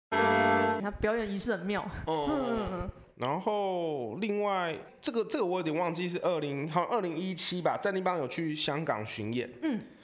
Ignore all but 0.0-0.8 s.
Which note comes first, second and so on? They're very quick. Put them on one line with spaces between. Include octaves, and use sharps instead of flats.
A3 G2 A#3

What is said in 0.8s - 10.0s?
他表演仪式很妙。嗯，然后另外这个这个我有点忘记是二零好像二零一七吧，战立邦有去香港巡演。嗯。